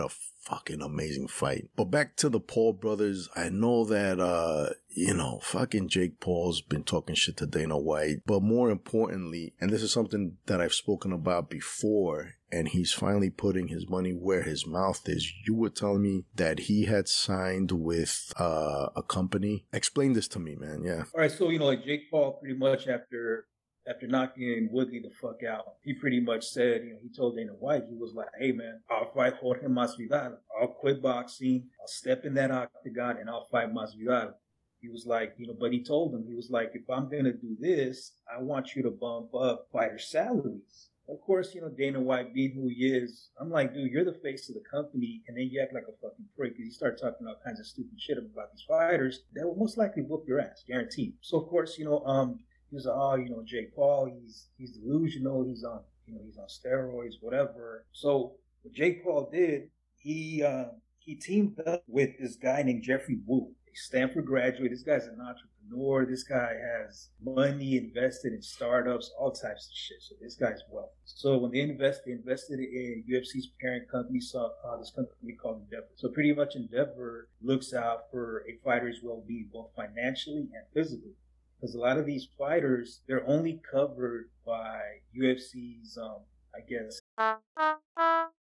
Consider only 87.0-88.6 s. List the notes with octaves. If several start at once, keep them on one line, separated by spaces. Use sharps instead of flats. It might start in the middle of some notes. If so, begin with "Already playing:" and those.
A3
D#4
E4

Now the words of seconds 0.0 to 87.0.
a fucking amazing fight. But back to the Paul brothers, I know that, uh, you know, fucking Jake Paul's been talking shit to Dana White, but more importantly, and this is something that I've spoken about before, and he's finally putting his money where his mouth is. You were telling me that he had signed with uh, a company. Explain this to me, man. Yeah. All right. So, you know, like Jake Paul pretty much after after knocking Woodley the fuck out, he pretty much said, you know, he told Dana White, he was like, hey man, I'll fight Jorge Masvidal. I'll quit boxing. I'll step in that octagon and I'll fight Masvidal. He was like, you know, but he told him, he was like, if I'm going to do this, I want you to bump up fighter salaries. Of course, you know, Dana White being who he is, I'm like, dude, you're the face of the company, and then you act like a fucking prick because you start talking all kinds of stupid shit about these fighters that will most likely whoop your ass, guaranteed. So, of course, you know, um, he was like, oh, you know, Jake Paul, he's he's delusional, he's on, you know, he's on steroids, whatever. So what Jake Paul did, he uh, he teamed up with this guy named Jeffrey Wu, Stanford graduate. This guy's an entrepreneur. This guy has money invested in startups, all types of shit. So this guy's wealthy. So when they invest, they invested in UFC's parent company, saw uh, this company called Endeavor. So pretty much Endeavor looks out for a fighter's well-being, both financially and physically. Because a lot of these fighters, they're only covered by UFC's, um, I guess,